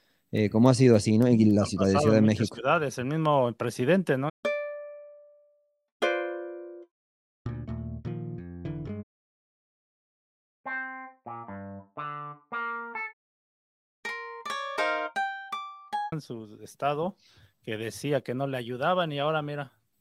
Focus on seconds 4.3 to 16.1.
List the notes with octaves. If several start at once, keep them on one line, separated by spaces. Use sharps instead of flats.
D5
F4 B4 C5 D5
D2 A#2
D#2 A#2 A3
A#2 D#3 F3
F2
F1 D3 E3
G2 G3 G#3
C4
A#2
G2
D3
A#3
A4
A#4 C6
C#5 D5
D#4 A#4 C5 F5
G5
D6
G#5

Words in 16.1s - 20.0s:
En su estado, que decía que no le ayudaban y ahora mira,